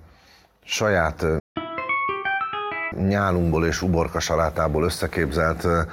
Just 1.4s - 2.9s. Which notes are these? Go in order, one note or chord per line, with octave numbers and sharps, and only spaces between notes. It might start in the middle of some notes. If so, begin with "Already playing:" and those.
E4
C5
C#6
G4
G5
E6
G#4
E4